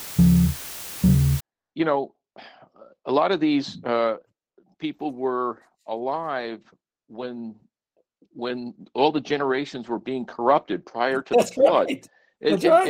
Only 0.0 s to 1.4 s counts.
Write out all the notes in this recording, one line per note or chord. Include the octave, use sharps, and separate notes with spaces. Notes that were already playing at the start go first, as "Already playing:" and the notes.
D#2 C#3 F3
D#2 C#3 F#3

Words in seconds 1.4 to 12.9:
you know, a lot of these uh, people were alive when when all the generations were being corrupted prior to the That's flood, right. and right.